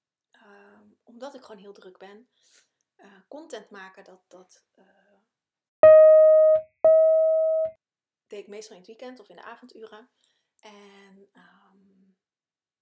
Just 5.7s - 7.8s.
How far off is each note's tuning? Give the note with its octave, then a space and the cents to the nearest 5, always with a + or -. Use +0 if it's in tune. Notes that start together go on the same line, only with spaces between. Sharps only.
D#5 +10
D#5 +45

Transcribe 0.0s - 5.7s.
Uh, omdat ik gewoon heel druk ben. Uh, content maken, dat, dat uh,